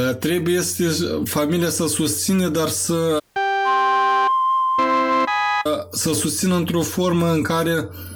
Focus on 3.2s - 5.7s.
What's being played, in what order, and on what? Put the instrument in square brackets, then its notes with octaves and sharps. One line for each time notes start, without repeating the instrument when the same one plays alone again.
[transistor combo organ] G4 G5
[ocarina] C6
[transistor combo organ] C4 E4 C5
G#5 B5 D#6